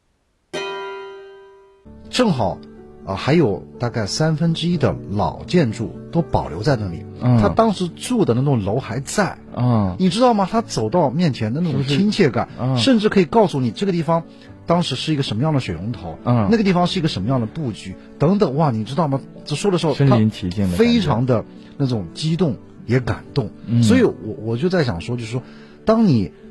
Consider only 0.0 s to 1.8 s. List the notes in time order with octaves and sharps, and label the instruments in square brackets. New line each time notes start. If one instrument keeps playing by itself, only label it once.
[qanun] G4 D#5 F5 B5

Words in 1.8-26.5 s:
正好。啊，还有大概三分之一的老建筑都保留在那里。嗯，他当时住的那栋楼还在。嗯，你知道吗？他走到面前的那种亲切感，是是甚至可以告诉你这个地方当时是一个什么样的水龙头。嗯，那个地方是一个什么样的布局等等。哇，你知道吗？这说的时候，身临其境的，非常的那种激动也感动。嗯，所以我我就在想说，就是说，当你。